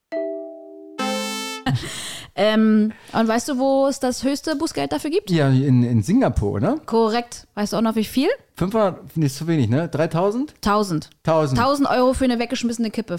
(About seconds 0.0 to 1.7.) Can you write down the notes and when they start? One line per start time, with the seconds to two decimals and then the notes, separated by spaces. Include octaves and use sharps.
0.12 D#4 G4 E5
0.99 G#3 C4 A4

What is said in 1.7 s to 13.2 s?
ähm, und weißt du, wo es das höchste Bußgeld dafür gibt? Ja, in, in Singapur, oder? Korrekt. Weißt du auch noch wie viel? 500, nicht zu wenig, ne? 3000? 1000. 1000. 1000 Euro für eine weggeschmissene Kippe.